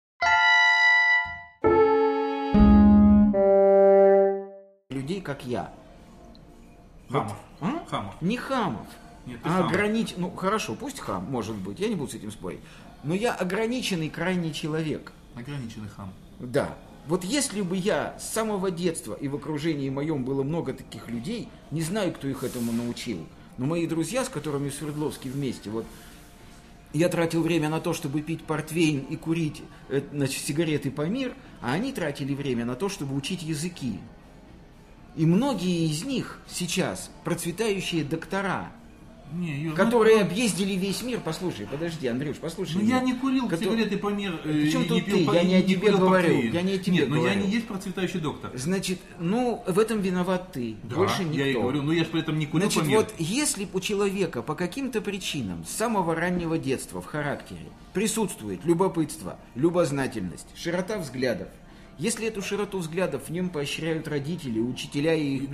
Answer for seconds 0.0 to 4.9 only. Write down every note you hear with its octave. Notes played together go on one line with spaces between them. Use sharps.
F5 A5 B5
C#4 A4
E1 C2 G#3
G3